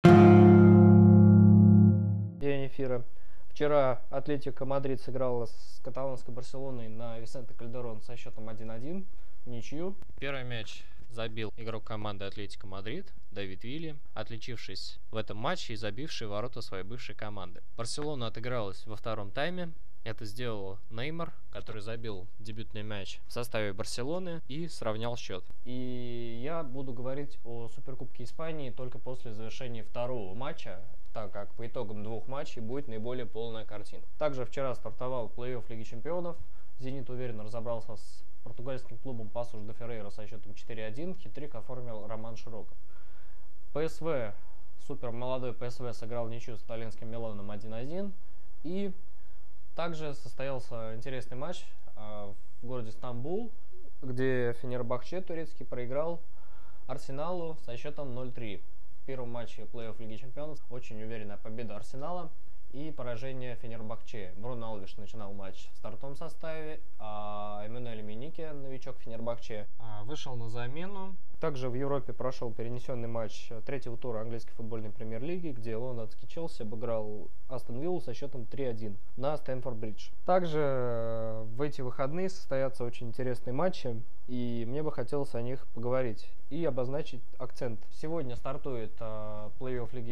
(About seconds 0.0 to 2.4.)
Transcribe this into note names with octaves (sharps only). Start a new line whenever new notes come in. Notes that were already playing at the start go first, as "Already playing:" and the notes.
G#2 F3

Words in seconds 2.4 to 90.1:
день эфира. Вчера Атлетика Мадрид сыграла с каталонской Барселоной на Висенте Кальдерон со счетом 1-1 ничью. Первый мяч забил игрок команды Атлетика Мадрид Давид Вилья, отличившись в этом матче и забивший ворота своей бывшей команды. Барселона отыгралась во втором тайме, это сделал Неймар, который забил дебютный мяч в составе Барселоны и сравнял счет. И я буду говорить о Суперкубке Испании только после завершения второго матча, так как по итогам двух матчей будет наиболее полная картина. Также вчера стартовал плей-офф Лиги Чемпионов. «Зенит» уверенно разобрался с португальским клубом Пасуш де Феррейра со счетом 4-1. Хитрик оформил Роман Широков. ПСВ, супер молодой ПСВ сыграл ничью с итальянским Миланом 1-1. И также состоялся интересный матч э, в городе Стамбул, где Фенербахче турецкий проиграл Арсеналу со счетом 0-3. В первом матче плей-офф Лиги Чемпионов очень уверенная победа Арсенала и поражение Фенербахче. Бруно Алвиш начинал матч в стартовом составе, а Эммануэль Минике, новичок Фенербахче, а, вышел на замену. Также в Европе прошел перенесенный матч третьего тура английской футбольной премьер-лиги, где лондонский Челси обыграл Астон Виллу со счетом 3-1 на Стэнфорд-Бридж. Также э, в эти выходные состоятся очень интересные матчи, и мне бы хотелось о них поговорить и обозначить акцент. Сегодня стартует э, плей-офф Лиги